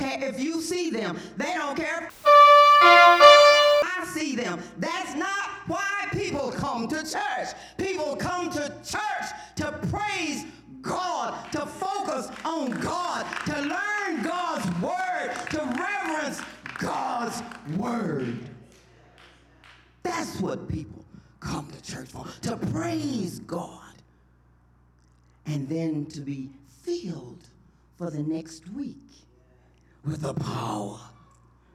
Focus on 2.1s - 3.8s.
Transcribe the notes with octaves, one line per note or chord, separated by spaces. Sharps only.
D5
F4
D5